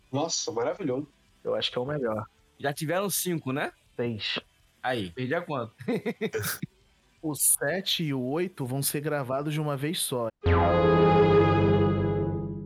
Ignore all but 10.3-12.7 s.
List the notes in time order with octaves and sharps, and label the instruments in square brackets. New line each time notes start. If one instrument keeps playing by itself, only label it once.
[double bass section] G1 E3 [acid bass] F2 [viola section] G#4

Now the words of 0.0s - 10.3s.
Nossa, maravilhoso. Eu acho que é o melhor. Já tiveram cinco, né? Seis. Aí, perdi a conta. O 7 e o 8 vão ser gravados de uma vez só.